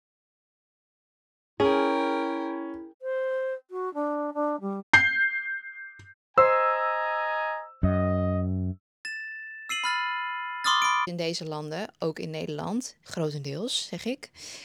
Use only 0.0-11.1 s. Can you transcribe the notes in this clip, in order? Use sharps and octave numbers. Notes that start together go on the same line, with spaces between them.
C#4 E4 G#4 A#4 G5
C5
F#4
D4
D4
G3
G6 C7
C5 D#5 G#5 A#5 E6
F#2 D#5
A6 E7
E6 C7 D#7 F#7
B5 F6 A6
B5 C6 D6 D#6 F6 A6
B5 D7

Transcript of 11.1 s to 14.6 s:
in deze landen, ook in Nederland, grotendeels zeg ik,